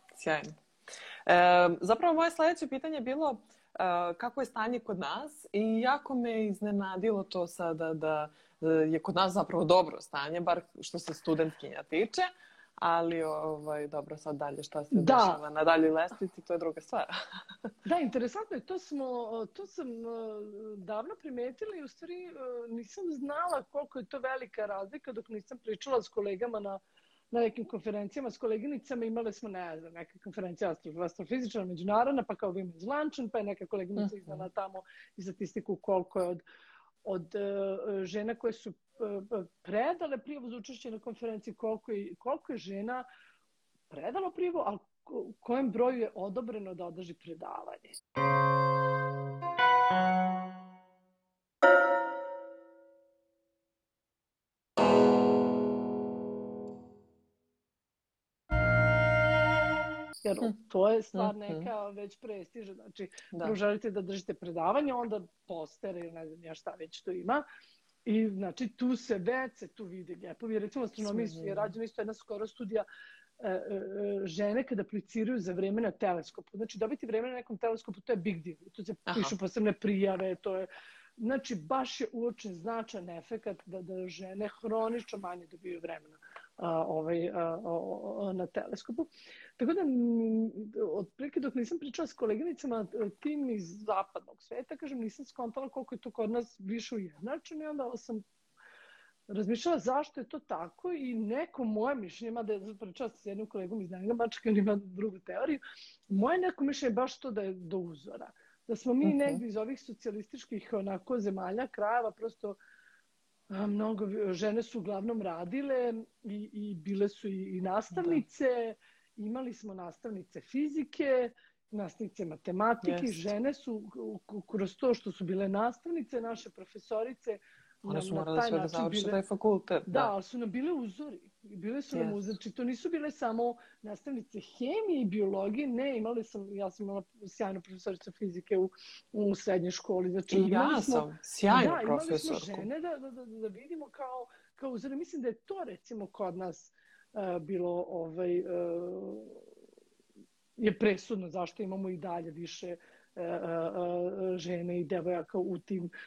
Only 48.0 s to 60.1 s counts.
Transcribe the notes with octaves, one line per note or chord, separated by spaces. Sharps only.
C#3 C5
F4
B4 F#5
F#3
E4 C5 C#5 F5 E6
E2 G#2 B2
A#1 D#4 F5